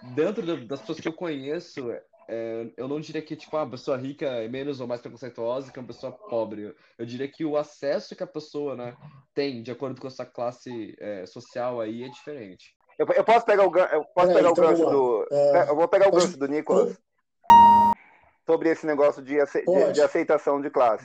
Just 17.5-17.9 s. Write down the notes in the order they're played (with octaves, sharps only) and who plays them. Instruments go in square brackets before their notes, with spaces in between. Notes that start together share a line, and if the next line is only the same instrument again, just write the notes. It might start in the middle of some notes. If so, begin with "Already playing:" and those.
Already playing: [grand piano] G#3 A#5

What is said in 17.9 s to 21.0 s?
sobre esse negócio de, ace, de, de aceitação de classe.